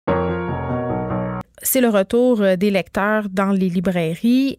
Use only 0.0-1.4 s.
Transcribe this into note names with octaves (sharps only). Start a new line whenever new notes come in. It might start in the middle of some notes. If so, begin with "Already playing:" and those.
F2 A#4 C#5
F3
F1
B2
B1
B1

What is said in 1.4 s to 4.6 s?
c'est le retour des lecteurs dans les librairies.